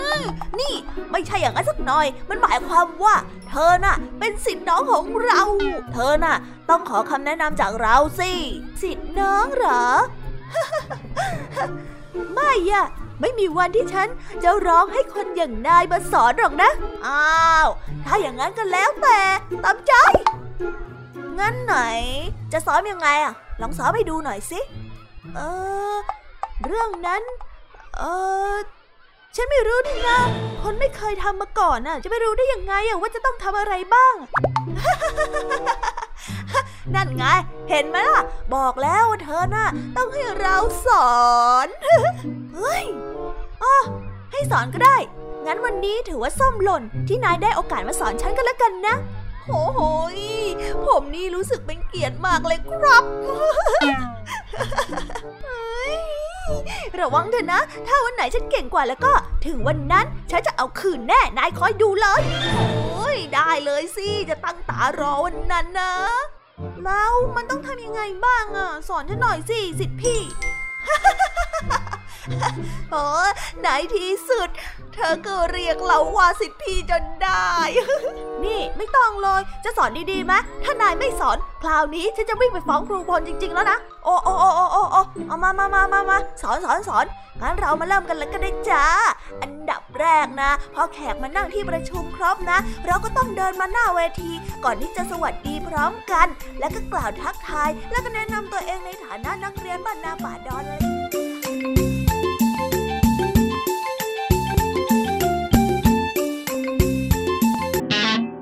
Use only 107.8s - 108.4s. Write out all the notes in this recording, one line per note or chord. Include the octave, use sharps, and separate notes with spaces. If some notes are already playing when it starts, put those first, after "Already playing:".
Already playing: E2 B2 G3 C4
G#3
A3